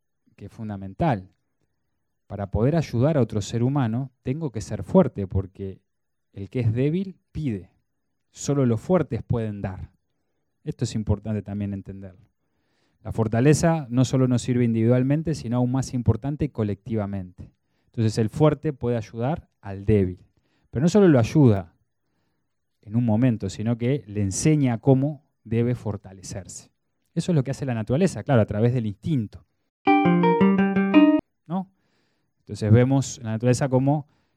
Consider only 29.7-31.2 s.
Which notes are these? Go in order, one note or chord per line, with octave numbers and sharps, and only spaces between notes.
D4 G4
F3
A#4
G3
G3
G3
D4 D#4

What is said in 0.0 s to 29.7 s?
que es fundamental, para poder ayudar a otro ser humano, tengo que ser fuerte, porque el que es débil pide. Solo los fuertes pueden dar. Esto es importante también entenderlo. La fortaleza no solo nos sirve individualmente, sino aún más importante colectivamente. Entonces el fuerte puede ayudar al débil. Pero no solo lo ayuda en un momento, sino que le enseña cómo debe fortalecerse. Eso es lo que hace la naturaleza, claro, a través del instinto.